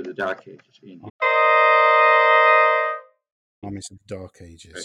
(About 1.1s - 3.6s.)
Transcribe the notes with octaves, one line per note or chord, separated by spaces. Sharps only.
A#4 C5 D5 D#5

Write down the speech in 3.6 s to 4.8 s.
Armies of the Dark Ages.